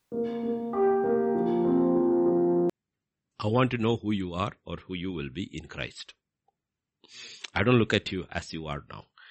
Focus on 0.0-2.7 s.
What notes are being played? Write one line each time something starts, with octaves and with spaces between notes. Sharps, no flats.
A#3
A#3
G4
A#3
F3
C4
F3
F3